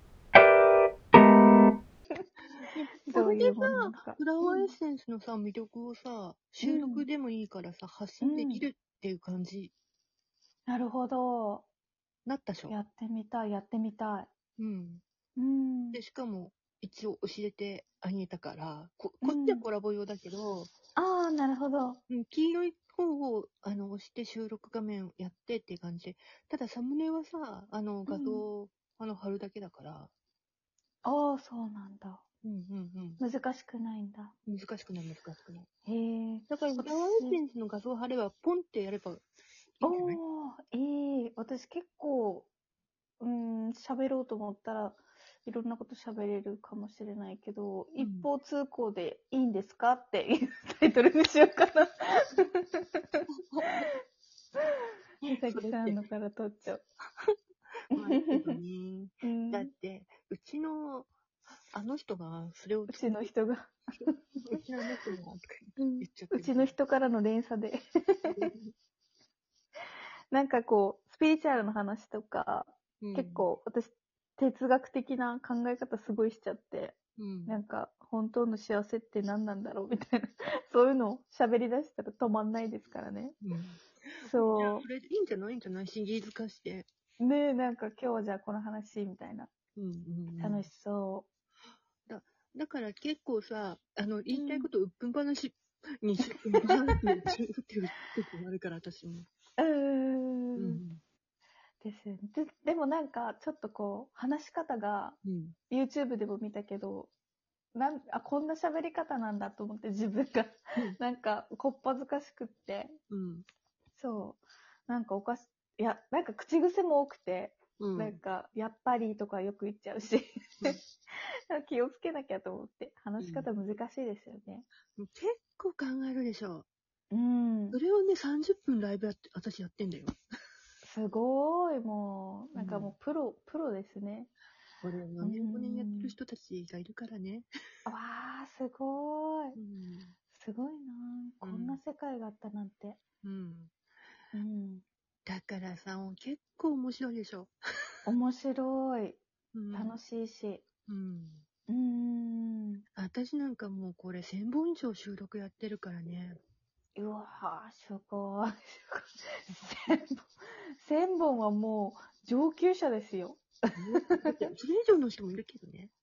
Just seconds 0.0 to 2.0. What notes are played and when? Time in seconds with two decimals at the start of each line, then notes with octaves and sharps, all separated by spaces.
0.35 G4 A#4 B4 D5 E5 G5
1.14 G#3 A3 B3 G4 A#4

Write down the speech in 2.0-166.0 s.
どういうものなのか。フラワーエッセンスのさ、魅力をさ、収録でもいいからさ、発信できるっていう感じ、なるほど。なったでしょ？やってみたい、やってみたい。うん。うん。で、しかも、一応教えてあげたから、こ、こっちはコラボ用だけど、ああ、なるほど。うん、黄色い方を、あの、押して収録画面やってっていう感じで。ただサムネはさ、あの、画像、あの、貼るだけだから。ああ、そうなんだ。うんうん難しくないんだ。うん。難しくない難しくない。へえ。だからフラワーエッセンスの画像貼れば、ポンってやればいいんじゃない？おー、いい。私結構、うーん、喋ろうと思ったら、いろんなこと喋れるかもしれないけど、うん。一方通行でいいんですか？っていうタイトルにしようかな。みさきさんのから取っちゃう。まあいいけどね。うん。だって、うちの、あの人が、それを、うちの人が、うちの人が、言っちゃってうちの人からの連鎖で。なんかこう、スピリチュアルの話とか、うん。結、構私、哲学的な考え方すごいしちゃって、うん。なんか、本当の幸せって何なんだろうみたいな、そういうのを喋り出したら止まんないですからね。うん。いやそそれでいいんじゃない？いいんじゃない？シリーズ化して。う。ねえ、なんか今日はじゃあこの話みたいな。うんうんうん。楽しそだから結構さ、あの、言いたいことうっぷん話にし、うっぷん話にするっていう時もあるから、私も。う。うー。うんん。ですよねで。でもなんか、ちょっとこう、話し方が、うん。YouTube でも見たけど、なんあ、こんな喋り方なんだと思って自分がうん、なんか、こっぱずかしくって、うん。そう。なんかおかし、いや、なんか口癖も多くて、うん。なんか、やっぱりとかよく言っちゃうし、気をつけなきゃと思って、話し方難しいですよね。結構考えるでしょ。うんそ。れをね、30分ライブやって、私やってんだよ。すごい、もう、なんかもうプロ、プロですね。これを4年5年やってる人たちがいるからね。わー、すごい。うん。すごいなこんな世界があったなんて。うん。うん。だからさ、結構面白いでしょ。面白い。うん。楽しいし。うん。うーん。私なんかもうこれ1000本以上収録やってるからね。うわー、すごい。千本。千本はもう上級者ですよ。だってそれ以上の人もいるけどね。